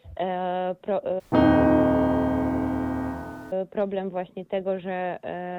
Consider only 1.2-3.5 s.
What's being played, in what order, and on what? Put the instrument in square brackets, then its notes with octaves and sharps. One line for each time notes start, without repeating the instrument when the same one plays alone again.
[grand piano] D#1 F2 D#4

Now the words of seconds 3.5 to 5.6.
problem właśnie tego, że